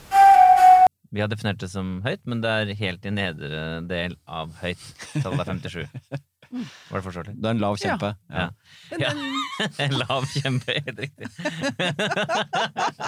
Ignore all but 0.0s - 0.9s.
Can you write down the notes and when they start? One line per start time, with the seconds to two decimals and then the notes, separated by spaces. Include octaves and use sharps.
0.13 G5
0.35 F#5
0.56 F#5